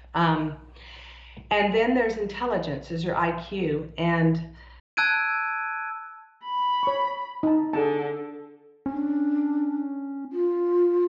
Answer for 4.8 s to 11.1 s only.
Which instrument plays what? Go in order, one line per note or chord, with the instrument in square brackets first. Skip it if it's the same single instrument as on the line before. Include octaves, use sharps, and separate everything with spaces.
[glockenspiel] A5 E6 F#6 G#6 D7 D#7
[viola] B5
[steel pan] C#5 C#6
D#4 A5
[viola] D3 [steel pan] G#4 A5
[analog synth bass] C#4 [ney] D4
[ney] F4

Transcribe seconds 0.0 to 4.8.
Um, and then there's intelligence, is your IQ, and